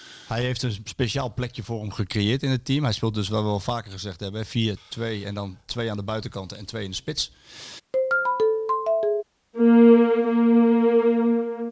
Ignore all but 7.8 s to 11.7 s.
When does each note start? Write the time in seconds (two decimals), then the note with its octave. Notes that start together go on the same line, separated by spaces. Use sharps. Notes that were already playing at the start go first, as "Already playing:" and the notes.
7.94 C5
8.11 F6
8.25 B5
8.40 A4
8.69 C6
8.86 E5
9.03 G#4
9.58 A#3
10.27 A#3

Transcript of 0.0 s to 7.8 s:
Hij heeft een speciaal plekje voor hem gecreëerd in het team. Hij speelt dus wat we wel vaker gezegd hebben. 4, 2 en dan twee aan de buitenkant en twee in de spits.